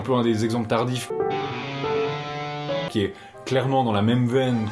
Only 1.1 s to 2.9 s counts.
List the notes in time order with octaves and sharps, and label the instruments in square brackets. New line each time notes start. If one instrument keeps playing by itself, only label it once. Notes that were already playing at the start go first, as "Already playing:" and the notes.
Already playing: [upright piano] F#4 A4
G4
[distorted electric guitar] D3
C#3
B2
C#3
[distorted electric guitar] D3 [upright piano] A4
[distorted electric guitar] C#3
D3
[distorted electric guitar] E3 [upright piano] C#5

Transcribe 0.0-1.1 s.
peu un des exemples tardifs,